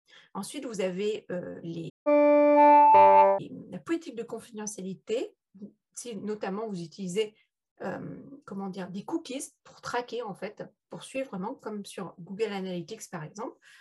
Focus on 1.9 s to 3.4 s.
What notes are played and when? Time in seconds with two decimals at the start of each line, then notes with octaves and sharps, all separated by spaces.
2.07 D4
2.56 A5
2.94 G3